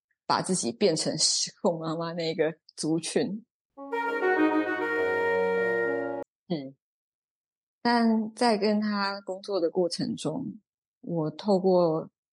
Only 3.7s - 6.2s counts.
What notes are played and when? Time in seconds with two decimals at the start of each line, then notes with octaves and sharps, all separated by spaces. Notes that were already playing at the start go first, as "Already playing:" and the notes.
3.77 C#4
3.93 A#4
4.07 G#2 A#4
4.22 F#4
4.37 G#2 D#4
4.52 D#4
4.66 G#2 F#4
4.82 A#4
4.96 F#2
5.26 F#3
5.55 A#2
5.84 C#4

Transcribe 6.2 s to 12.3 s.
嗯，但在跟他工作的过程中。我透过